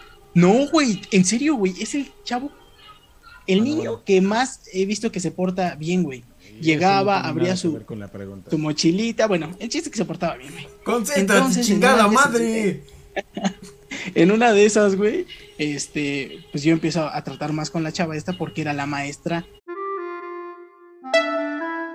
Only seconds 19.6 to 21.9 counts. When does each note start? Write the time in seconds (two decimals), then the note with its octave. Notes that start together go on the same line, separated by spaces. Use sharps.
19.68 F4
19.75 G4
19.98 F4
20.21 F4
21.04 C4
21.14 D4 E5
21.37 D4
21.60 E4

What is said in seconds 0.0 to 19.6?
No, güey, en serio, güey, es el chavo, el niño que más he visto que se porta bien, güey. Llegaba, abría su, su mochilita, bueno, el chiste que se portaba bien, güey. Concéntrate, chingada madre. en una de esas, güey, este, pues yo empiezo a tratar más con la chava esta porque era la maestra